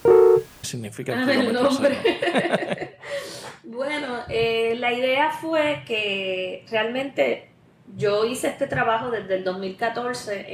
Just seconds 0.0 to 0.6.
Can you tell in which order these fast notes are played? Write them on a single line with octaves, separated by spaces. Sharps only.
A#4 F#4 A4